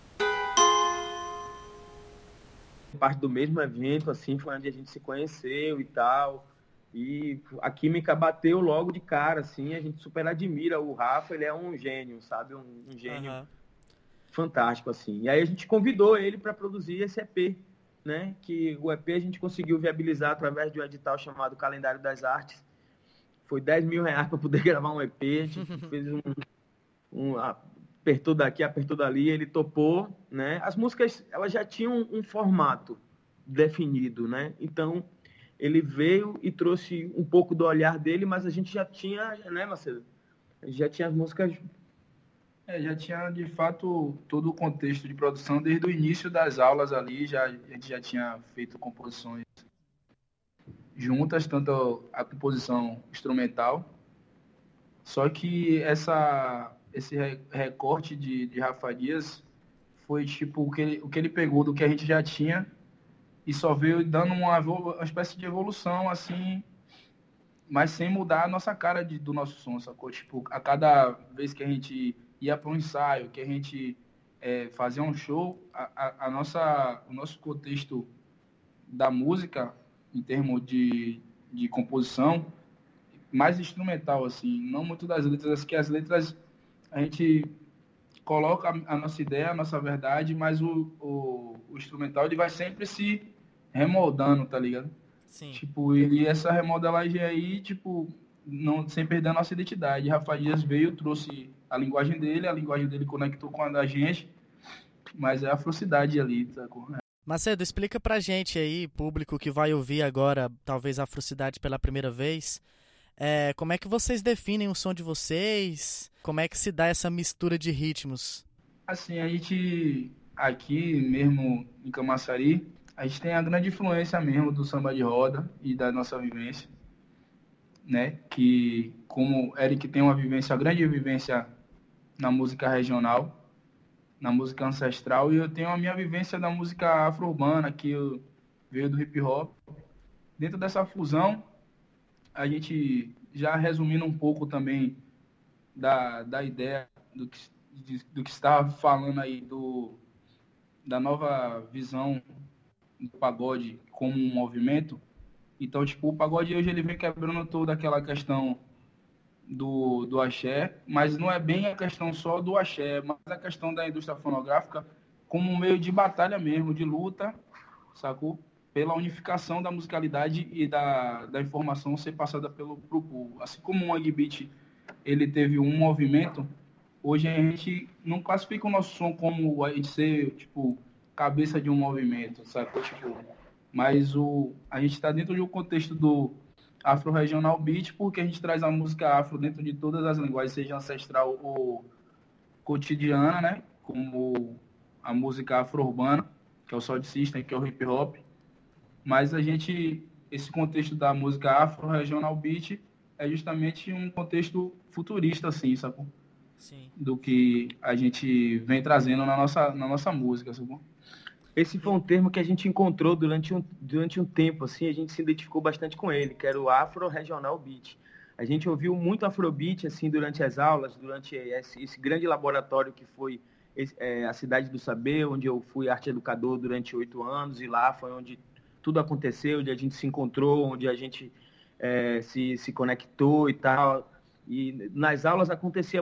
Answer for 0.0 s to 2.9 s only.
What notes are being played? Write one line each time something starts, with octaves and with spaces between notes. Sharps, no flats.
G#4 B4 G5
F4 G#4 C6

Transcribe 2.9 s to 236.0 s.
parte do mesmo evento, assim, foi onde a gente se conheceu e tal. E a química bateu logo de cara, assim, a gente super admira o Rafa, ele é um gênio, sabe? Um, um gênio uhum. Fantástico, assim. E aí a gente convidou ele para produzir esse EP, né? Que o EP a gente conseguiu viabilizar através de um edital chamado Calendário das Artes, foi 10 mil reais para poder gravar um EP. A gente fez um, um, apertou daqui, apertou dali, ele topou, né? As músicas, elas já tinham um formato definido, né? Então, ele veio e trouxe um pouco do olhar dele, mas a gente já tinha, né, Marcelo? Já tinha as músicas... É, já tinha, de fato, todo o contexto de produção desde o início das aulas ali, já, a gente já tinha feito composições juntas, tanto a composição instrumental. Só que essa, esse recorte de, de Rafa Dias foi tipo o que, ele, o que ele pegou do que a gente já tinha e só veio dando uma, uma espécie de evolução assim, mas sem mudar a nossa cara de, do nosso som, sacou? Tipo, a cada vez que a gente ia para um ensaio, que a gente é, fazia um show, a, a, a, nossa, o nosso contexto da música em termos de, de composição, mais instrumental, assim, não muito das letras, que as letras a gente coloca a, nossa ideia, a nossa verdade, mas o, o, o, instrumental ele vai sempre se remoldando, tá ligado? Sim. Tipo, e essa remodelagem aí, tipo, não, sem perder a nossa identidade. Rafa Dias veio, trouxe a linguagem dele, a linguagem dele conectou com a da gente, mas é a afrocidade ali, tá? Macedo, explica pra gente aí, público que vai ouvir agora, talvez a Afrocidade pela primeira vez, é, como é que vocês definem o som de vocês? Como é que se dá essa mistura de ritmos? Assim, a gente aqui mesmo em Camaçari, a gente tem a grande influência mesmo do samba de roda e da nossa vivência, né? Que como Eric tem uma vivência, uma grande vivência na música regional, na música ancestral e eu tenho a minha vivência da música afro-urbana, que eu veio do hip hop. dentro dessa fusão, a gente já resumindo um pouco também da, da ideia do que, de, do que estava falando aí do, da nova visão do pagode como um movimento. Então, tipo, o pagode hoje ele vem quebrando toda aquela questão do, do axé, mas não é bem a questão só do axé, mas a questão da indústria fonográfica como um meio de batalha mesmo, de luta, sacou? Pela unificação da musicalidade e da, da informação ser passada pelo pro povo. Assim como o Beat ele teve um movimento, hoje a gente não classifica o nosso som como a gente ser, tipo, cabeça de um movimento, sacou? Tipo, mas o, a gente está dentro de um contexto do Afro-Regional Beat, porque a gente traz a música afro dentro de todas as linguagens, seja ancestral ou cotidiana, né? Como a música afro-urbana, que é o Sound System, que é o hip hop. Mas a gente, esse contexto da música afro-regional beat é justamente um contexto futurista, assim, sabe? Sim. Do que a gente vem trazendo na nossa, na nossa música, sabe? Esse foi um termo que a gente encontrou durante um, durante um tempo, assim, a gente se identificou bastante com ele, que era o Afro-Regional Beat. A gente ouviu muito Afrobeat, assim, durante as aulas, durante esse, esse grande laboratório que foi é, a Cidade do Saber, onde eu fui arte educador durante oito anos, e lá foi onde tudo aconteceu, onde a gente se encontrou, onde a gente é, se, se conectou e tal. E nas aulas acontecia